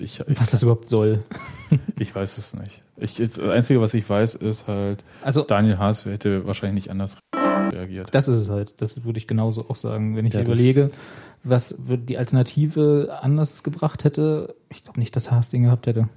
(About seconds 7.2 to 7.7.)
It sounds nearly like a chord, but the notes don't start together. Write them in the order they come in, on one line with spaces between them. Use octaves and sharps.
E4 C4 D4 G3